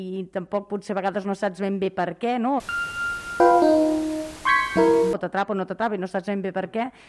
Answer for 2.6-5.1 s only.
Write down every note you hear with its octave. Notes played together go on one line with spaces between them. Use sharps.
F6
F4 B4 F5 G5
D#4
C6 C#6 G6 G#6 B6 C#7
F#3 E4 A#4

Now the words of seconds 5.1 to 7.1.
O t'atrapa o no t'atrapa i no saps ben bé per què,